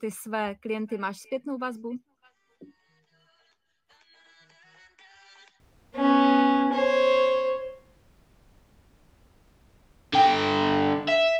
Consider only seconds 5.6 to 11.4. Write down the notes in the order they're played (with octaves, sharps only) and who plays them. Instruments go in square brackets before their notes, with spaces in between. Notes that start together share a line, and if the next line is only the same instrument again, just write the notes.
[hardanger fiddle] B3 C#4
C5 C#5
[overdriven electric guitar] D3 G5
E5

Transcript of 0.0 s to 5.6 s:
ty své klienty, máš zpětnou vazbu?